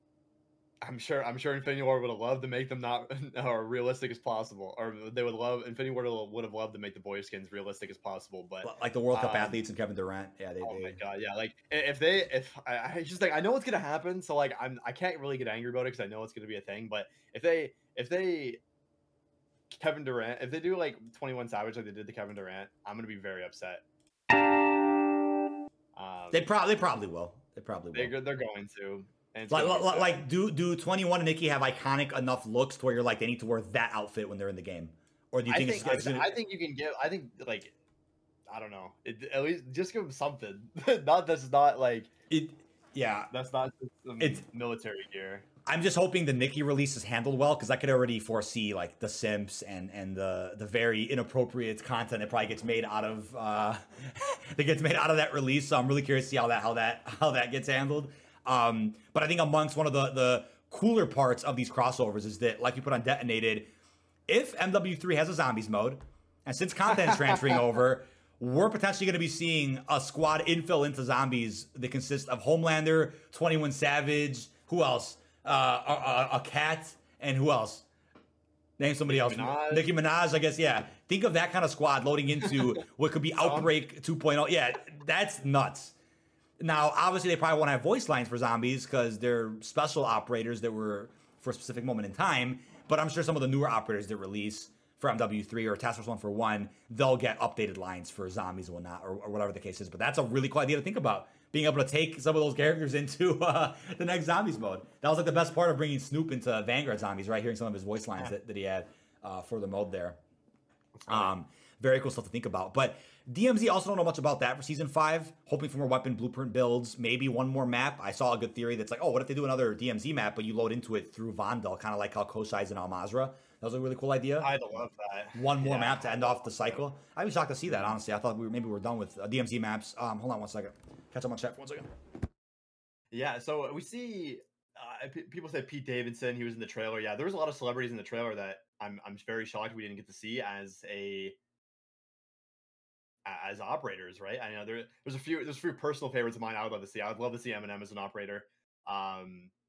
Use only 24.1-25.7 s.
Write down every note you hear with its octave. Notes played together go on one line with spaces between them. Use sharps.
D4 G4 F5 A5 A#5